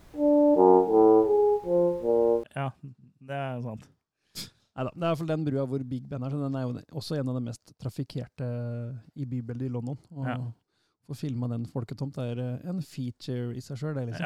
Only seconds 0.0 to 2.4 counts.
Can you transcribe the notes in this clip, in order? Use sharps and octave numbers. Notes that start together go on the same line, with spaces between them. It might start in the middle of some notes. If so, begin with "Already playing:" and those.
D4
F#2
A2
G#4
F3
A#2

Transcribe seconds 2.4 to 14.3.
Ja, det er sant. Neida, Det er i hvert fall den brua hvor Big Ben er, så den er jo også en av de mest trafikkerte i bybildet i London. Og Ja. Få filma den folketomt er eh, en feature i seg sjøl, det, liksom.